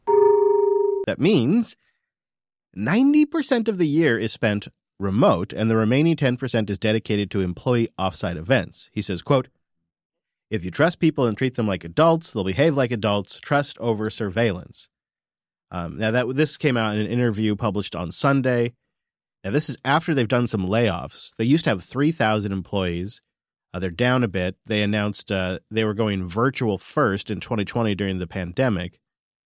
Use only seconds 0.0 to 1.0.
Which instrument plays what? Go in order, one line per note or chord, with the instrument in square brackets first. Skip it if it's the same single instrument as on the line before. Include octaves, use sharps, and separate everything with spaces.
[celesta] G4 G#4 A#5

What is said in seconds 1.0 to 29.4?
That means 90% of the year is spent remote and the remaining 10% is dedicated to employee offsite events. He says, quote, if you trust people and treat them like adults, they'll behave like adults. Trust over surveillance. Um, now that this came out in an interview published on Sunday. Now this is after they've done some layoffs. They used to have three thousand employees. Uh, they're down a bit. They announced uh, they were going virtual first in 2020 during the pandemic.